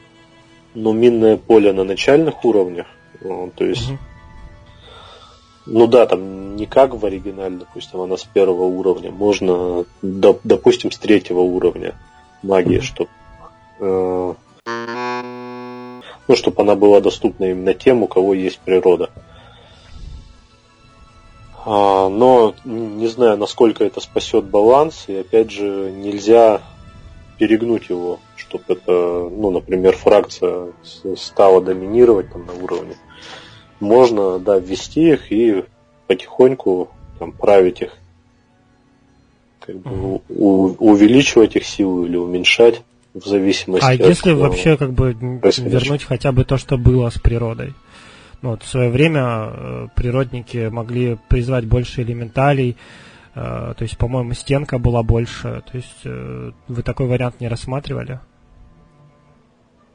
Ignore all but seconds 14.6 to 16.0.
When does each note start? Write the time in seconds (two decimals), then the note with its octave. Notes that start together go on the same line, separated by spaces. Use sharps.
14.67 A#2
14.87 A#2
14.95 B2
15.22 B2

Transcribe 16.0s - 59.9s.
ну, чтобы она была доступна именно тем, у кого есть природа. А, но не знаю, насколько это спасет баланс, и опять же нельзя перегнуть его, чтобы это, ну, например, фракция стала доминировать там на уровне можно, да, ввести их и потихоньку там, править их. Как бы у, увеличивать их силу или уменьшать в зависимости а от... А если того, вообще как бы вернуть хотя бы то, что было с природой? Ну, вот в свое время э, природники могли призвать больше элементалей, э, то есть, по-моему, стенка была больше. То есть э, вы такой вариант не рассматривали?